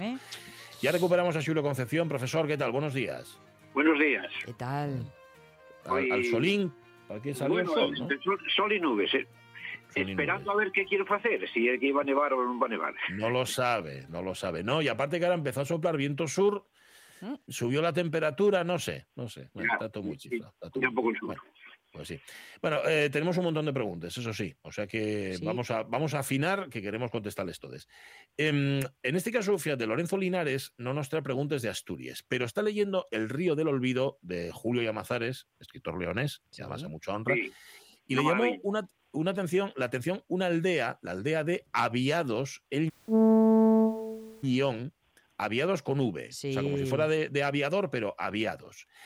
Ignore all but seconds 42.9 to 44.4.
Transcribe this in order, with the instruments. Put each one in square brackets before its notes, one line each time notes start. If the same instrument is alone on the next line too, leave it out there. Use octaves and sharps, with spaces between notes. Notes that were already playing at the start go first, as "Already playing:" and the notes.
[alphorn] A3